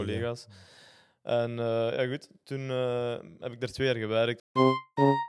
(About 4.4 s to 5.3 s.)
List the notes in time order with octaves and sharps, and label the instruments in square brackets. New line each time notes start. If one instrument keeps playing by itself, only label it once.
[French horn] C3 [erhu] C6
[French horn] C#3 [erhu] A#5